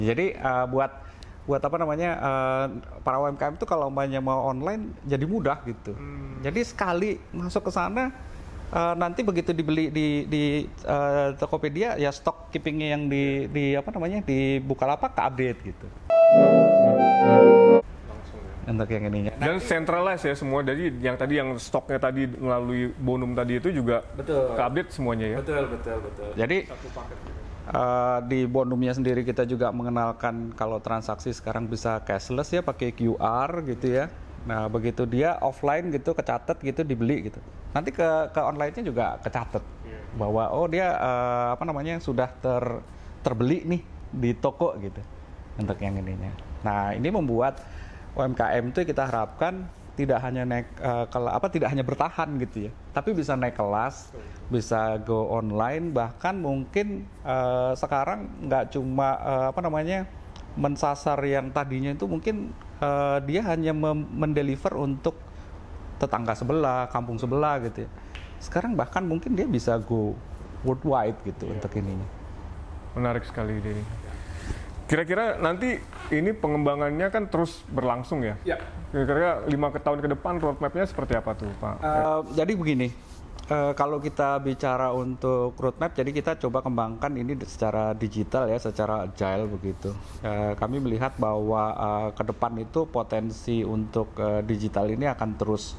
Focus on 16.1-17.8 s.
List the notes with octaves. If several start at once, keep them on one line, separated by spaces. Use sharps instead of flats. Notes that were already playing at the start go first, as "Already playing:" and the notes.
Already playing: E5
C#3 E3 G3 A#3 C#4
A#2 G3 C4
G5
A#2 G3 C4 A#4
G3 A#3 C#4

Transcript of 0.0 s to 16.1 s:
Jadi eh, buat buat apa namanya eh, para UMKM itu kalau umpamanya mau online jadi mudah gitu. Jadi sekali masuk ke sana eh, nanti begitu dibeli di di eh, Tokopedia ya stok keepingnya yang di di apa namanya di Bukalapak ke update gitu